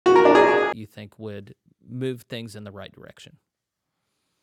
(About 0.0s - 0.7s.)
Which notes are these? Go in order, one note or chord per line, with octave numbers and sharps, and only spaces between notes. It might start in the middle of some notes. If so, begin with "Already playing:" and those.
F#4
A#4
D4
G#4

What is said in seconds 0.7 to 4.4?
you think would move things in the right direction?